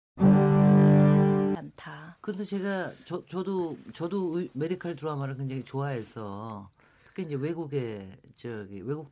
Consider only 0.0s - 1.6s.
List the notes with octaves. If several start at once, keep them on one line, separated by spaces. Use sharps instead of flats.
D3 G3